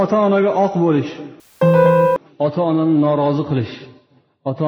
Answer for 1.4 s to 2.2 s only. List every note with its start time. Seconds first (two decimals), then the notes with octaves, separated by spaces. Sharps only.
1.61 E3 C5
1.74 B4
1.84 E3 C5